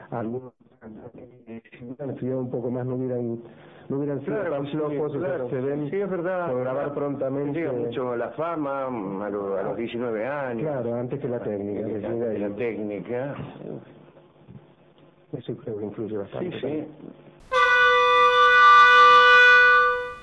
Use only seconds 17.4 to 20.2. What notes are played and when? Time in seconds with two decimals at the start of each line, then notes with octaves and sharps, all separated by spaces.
17.54 B4 D6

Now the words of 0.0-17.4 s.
algunos hubieran estudiado un poco más no hubieran no hubieran sido tan flojos claro. se ven sí, es verdad, por grabar prontamente. Llega mucho la fama a, a los 19 años. Claro antes que la técnica que la, técnica. eso creo que influye bastante sí sí.